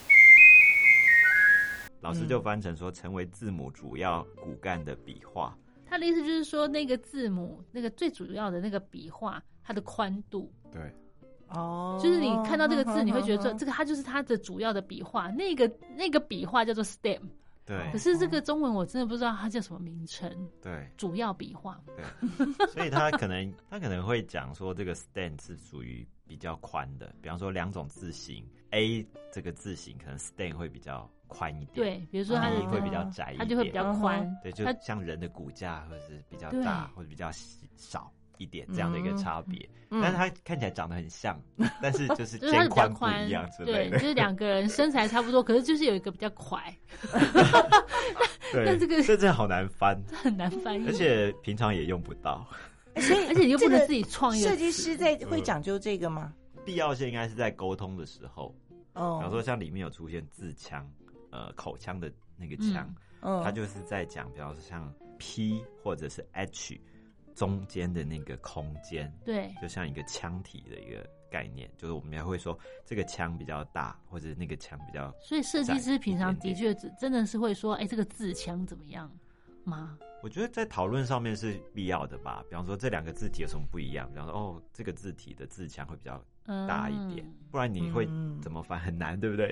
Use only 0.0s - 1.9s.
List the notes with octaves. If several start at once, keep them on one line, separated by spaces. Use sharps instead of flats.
C#7
C7
D#7
C#7
C7
A#6
F#6
G#6